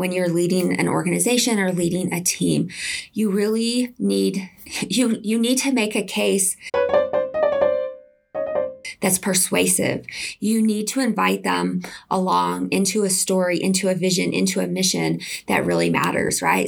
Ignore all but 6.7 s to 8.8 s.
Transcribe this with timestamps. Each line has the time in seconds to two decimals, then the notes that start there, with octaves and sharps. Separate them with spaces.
6.74 B4 C#5
6.89 C#5
6.94 C5 D5
7.13 C5 D5
7.34 D#5
7.43 D5
7.52 C#5
7.61 C5 D5
8.35 C#5 D#5
8.46 D#5
8.55 C5 D5